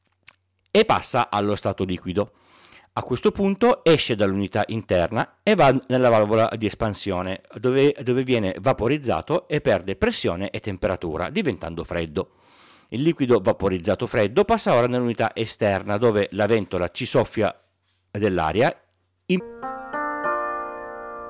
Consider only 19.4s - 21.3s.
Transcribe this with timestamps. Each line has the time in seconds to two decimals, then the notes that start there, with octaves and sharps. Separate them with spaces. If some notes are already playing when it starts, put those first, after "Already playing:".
Already playing: A#3
19.62 C4
19.93 D4
20.24 D4 F4